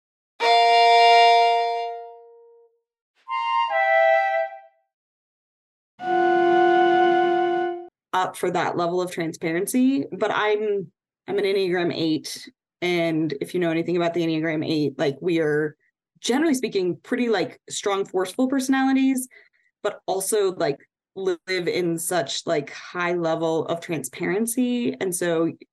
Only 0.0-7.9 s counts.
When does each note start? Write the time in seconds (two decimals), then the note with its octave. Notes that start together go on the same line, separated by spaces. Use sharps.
0.40 A#4 F5
3.29 A#5 C6
3.71 E5 G5
6.04 F4 F#5